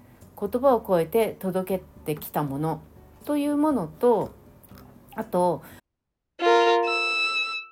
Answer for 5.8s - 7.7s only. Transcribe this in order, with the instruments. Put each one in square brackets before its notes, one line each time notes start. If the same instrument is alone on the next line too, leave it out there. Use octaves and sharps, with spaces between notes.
[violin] F4 A#4
E6